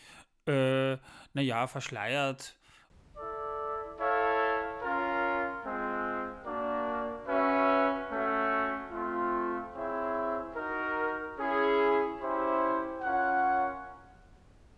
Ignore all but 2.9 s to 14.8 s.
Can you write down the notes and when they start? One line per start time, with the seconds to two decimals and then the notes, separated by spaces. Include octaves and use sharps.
3.16 E4 A4 D5
3.99 E4 A4 C#5 F5
4.80 C#4 F4 A#4
5.63 G#3 C4 F4
6.45 A#3 D4 F#4 A#4 D5
7.27 C#4 F#4 B4 E5
8.09 A3 C#4 F#4
8.92 A3 C4 F4
9.74 C4 E4 G#4 C#5 E5
10.55 D#4 F#4 A#4
11.38 C#4 E4 G#4
12.20 C#4 E4 G4 C5 E5
13.02 C#4 F4 A#4 C#5 F#5